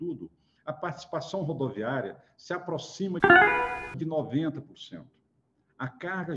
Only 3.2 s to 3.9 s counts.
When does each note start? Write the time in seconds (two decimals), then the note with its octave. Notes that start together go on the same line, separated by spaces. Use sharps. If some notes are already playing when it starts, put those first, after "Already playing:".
3.24 G4
3.30 F4
3.36 F#5
3.41 G#4
3.47 B4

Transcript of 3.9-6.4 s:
de 90%. A carga